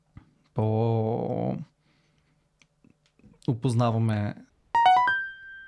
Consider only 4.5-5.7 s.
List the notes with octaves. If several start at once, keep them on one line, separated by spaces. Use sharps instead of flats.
A#5
F#5
B5
G6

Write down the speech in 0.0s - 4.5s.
по опознаваме